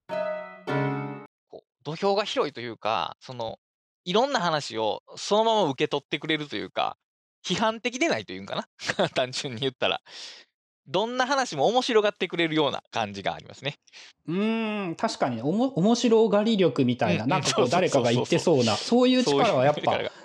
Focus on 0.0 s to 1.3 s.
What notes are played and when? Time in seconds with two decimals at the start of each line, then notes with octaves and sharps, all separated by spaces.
0.09 F#3 D#5 E5
0.67 C#3 G#3 D4 F#4 A4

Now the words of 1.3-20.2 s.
こう、土俵が広いというか、その、いろんな話をそのまま受け取ってくれるというか、批判的でないというんかな？単純に言ったら。どんな話も面白がってくれるような感じがありますね。うーん、確かに、おも、面白がり力みたいな、なんかこう誰かが言ってそうな、そういう力はやっぱ、